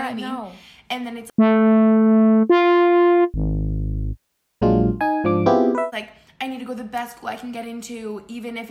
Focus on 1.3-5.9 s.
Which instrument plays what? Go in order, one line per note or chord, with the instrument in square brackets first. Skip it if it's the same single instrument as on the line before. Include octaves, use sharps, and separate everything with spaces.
[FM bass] A3
F4
G#1
[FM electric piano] A#1 A#2 F#3 G#3 D4 F4
D#4 G#5
G#2 F3 D4 D6
B3 C4 E4 F4 G4 G#4
B4 E5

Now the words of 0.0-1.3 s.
what I mean? no. And then it's